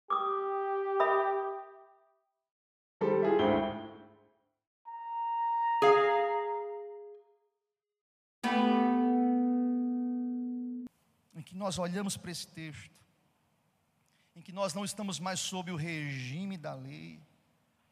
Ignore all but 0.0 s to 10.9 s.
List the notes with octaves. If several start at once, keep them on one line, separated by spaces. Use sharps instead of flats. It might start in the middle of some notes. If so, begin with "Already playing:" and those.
G4 D6 D#6
E5 B5 D#6
D#3 G3 G4 A4 C5
F4 G#4 E5
G#1 D2 E4 C5 G5 G7
A#5
G#4 F5
A3 B3 G4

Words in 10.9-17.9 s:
em que nós olhamos para esse texto, em que nós não estamos mais sob o regime da lei,